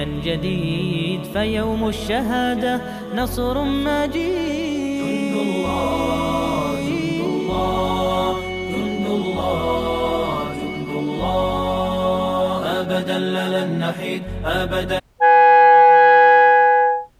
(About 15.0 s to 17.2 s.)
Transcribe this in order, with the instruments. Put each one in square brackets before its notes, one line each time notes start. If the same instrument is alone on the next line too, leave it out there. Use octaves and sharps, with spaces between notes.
[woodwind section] B4 G#5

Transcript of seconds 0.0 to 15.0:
جديد فيوم الشهادة نصر مجيد. جند الله. أبدا لن نحيد أبدا